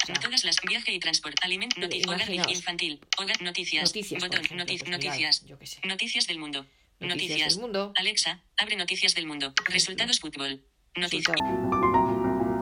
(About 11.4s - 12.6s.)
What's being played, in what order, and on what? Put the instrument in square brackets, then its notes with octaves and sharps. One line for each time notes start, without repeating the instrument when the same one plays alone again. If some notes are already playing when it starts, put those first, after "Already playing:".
Already playing: [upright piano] C2 [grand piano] A5
[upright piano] A#2 F#3
C2
[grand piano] D6
[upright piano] A#2 F#3 [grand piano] C6
[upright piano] C2 [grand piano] A#5
[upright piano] A#2 F#3
C2
A#2 F#3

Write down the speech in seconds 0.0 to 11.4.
O sea, Todas las viaje y transporte, alimento, noticias, hogar infantil, hogar, noticias, Noticias, botón, ejemplo, noti- pues noticias, yo qué sé. noticias del mundo, Noticias noticias, del mundo. Alexa, abre noticias del mundo, resultados fútbol. Noticias.